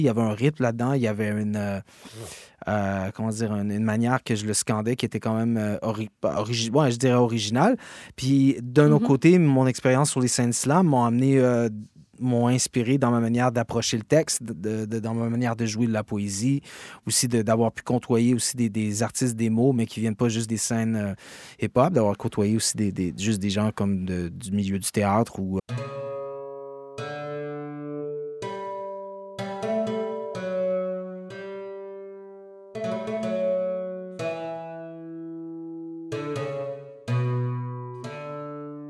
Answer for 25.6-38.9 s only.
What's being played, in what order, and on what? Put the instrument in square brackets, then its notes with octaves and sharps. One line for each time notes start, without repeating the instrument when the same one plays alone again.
[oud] B2
C#3
D3
G3
G3
A3
G3
F#3
G3
A3
F#3
G3
A3
F#3
E3
D3
C#3
B2
D3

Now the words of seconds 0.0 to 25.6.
Il y avait un rythme là-dedans, il y avait une, euh, euh, comment dire, une, manière que je le scandais qui était quand même euh, je dirais originale. Puis d'un autre mm-hmm. côté, mon expérience sur les scènes slam m'a amené m'ont inspiré dans ma manière d'approcher le texte, de, dans ma manière de jouer de la poésie, aussi d'avoir pu côtoyer aussi des, des, artistes des mots, mais qui viennent pas juste des scènes euh, hip-hop, d'avoir côtoyé aussi des, des, juste des gens comme du milieu du théâtre ou